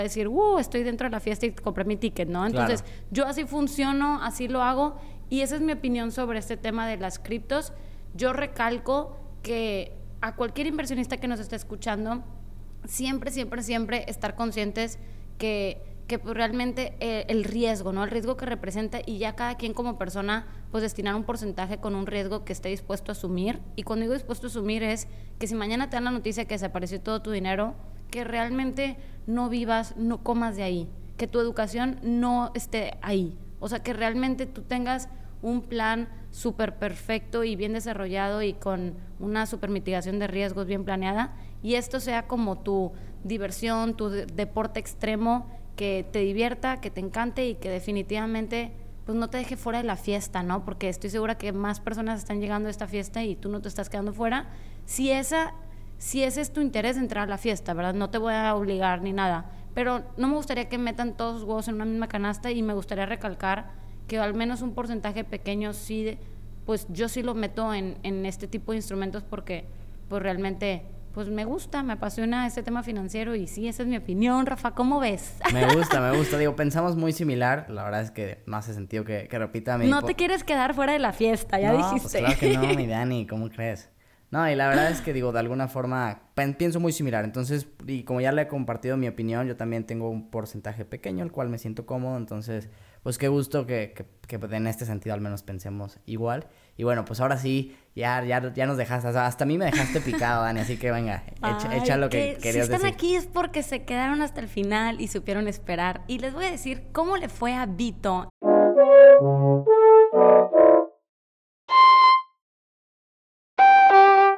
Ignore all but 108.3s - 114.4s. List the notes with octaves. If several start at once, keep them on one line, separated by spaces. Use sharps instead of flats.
G#3 B3 D4 F4
C4 C#5
C#3
A4
F#3 B3 A4 D5 D#5
E4 F4 A4 C5 D5 D#5
C6
G5
G4